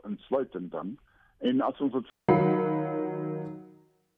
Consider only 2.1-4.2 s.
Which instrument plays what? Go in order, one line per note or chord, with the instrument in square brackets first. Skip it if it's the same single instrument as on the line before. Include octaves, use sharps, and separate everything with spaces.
[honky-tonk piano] D#3 F#3 F4 F#5 B5 C7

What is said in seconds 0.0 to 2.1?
insluitend dan En as ons wat